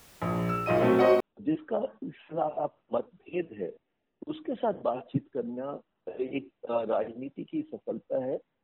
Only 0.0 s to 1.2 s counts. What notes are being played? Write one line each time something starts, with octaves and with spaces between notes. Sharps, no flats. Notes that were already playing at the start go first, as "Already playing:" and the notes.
A#1
E6
B1 A#2 D#5 D#7
F#3 A3 C4 C#4
F#4 C5 D#5 F#5